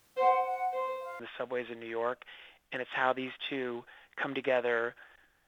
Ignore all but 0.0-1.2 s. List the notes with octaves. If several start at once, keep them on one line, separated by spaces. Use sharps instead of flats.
C5 F#5
F#5
C5
F5